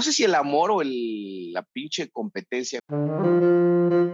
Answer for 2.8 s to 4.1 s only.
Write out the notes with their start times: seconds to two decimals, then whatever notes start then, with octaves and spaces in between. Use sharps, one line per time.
2.91 D3
3.07 D#3
3.19 G3
3.23 F3
3.41 F3
3.90 F3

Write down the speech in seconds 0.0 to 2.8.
sé si el amor o el, la pinche competencia,